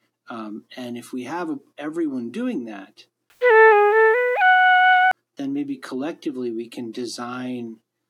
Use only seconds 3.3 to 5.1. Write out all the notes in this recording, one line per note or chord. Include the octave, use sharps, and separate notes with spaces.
B4
A4
G#4
A4
B4
G#5
F#5